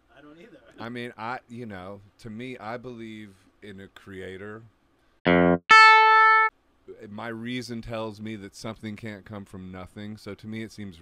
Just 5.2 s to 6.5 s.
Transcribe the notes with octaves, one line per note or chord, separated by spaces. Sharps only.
F2
A4